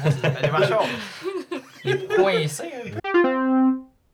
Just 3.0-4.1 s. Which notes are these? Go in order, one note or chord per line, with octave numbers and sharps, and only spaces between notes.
G4
F4
C4